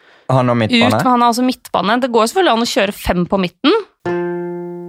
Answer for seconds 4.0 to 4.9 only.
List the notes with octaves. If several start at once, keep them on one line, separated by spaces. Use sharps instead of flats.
F3 C5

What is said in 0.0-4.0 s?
Han og ut, midtbane. men han er også midtbane. Det går selvfølgelig an å kjøre fem på midten